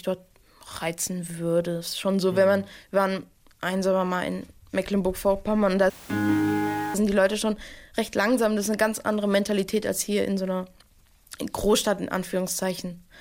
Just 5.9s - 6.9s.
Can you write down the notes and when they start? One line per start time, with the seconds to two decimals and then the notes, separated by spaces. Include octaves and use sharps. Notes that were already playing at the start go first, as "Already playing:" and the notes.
6.10 G#2 G#3
6.29 D#3
6.48 G#4
6.67 D#4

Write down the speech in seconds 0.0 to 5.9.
dort reizen würde. Es ist schon so, wenn man, wir waren einsam mal in Mecklenburg-Vorpommern und da